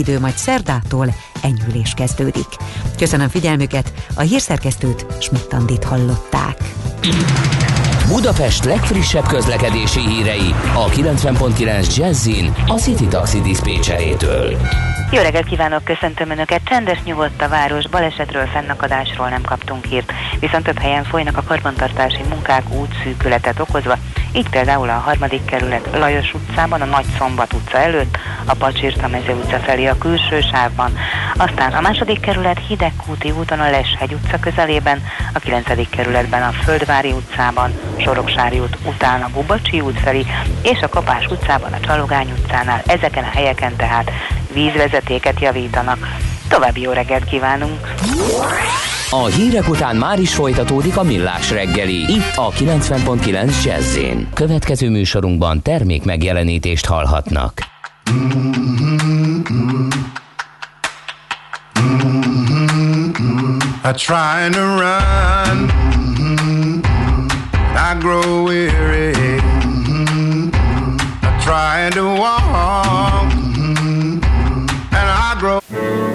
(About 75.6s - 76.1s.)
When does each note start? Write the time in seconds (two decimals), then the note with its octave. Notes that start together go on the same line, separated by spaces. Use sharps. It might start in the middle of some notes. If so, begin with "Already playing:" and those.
75.71 A2 D3 F#3 A3 A#3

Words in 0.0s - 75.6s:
idő, majd szerdától enyhülés kezdődik. Köszönöm figyelmüket, a hírszerkesztőt Smittandit hallották. Budapest legfrissebb közlekedési hírei a 90.9 Jazzin a City Taxi Dispécsejétől. Jó reggelt kívánok, köszöntöm Önöket. Csendes, nyugodt a város, balesetről, fennakadásról nem kaptunk hírt, viszont több helyen folynak a karbantartási munkák útszűkületet okozva, így például a harmadik kerület Lajos utcában, a Nagy Szombat utca előtt, a Pacsirta mező utca felé a külső sávban, aztán a második kerület Hidegkúti úton a Leshegy utca közelében, a kilencedik kerületben a Földvári utcában, Soroksári út után a Gubacsi út felé, és a Kapás utcában a Csalogány utcánál, ezeken a helyeken tehát vízvezetéket javítanak. További jó reggelt kívánunk! A hírek után már is folytatódik a millás reggeli, itt a 90.9 Jazzin. Következő műsorunkban termék megjelenítést hallhatnak. I try to run, I grow weary. I try to walk, grow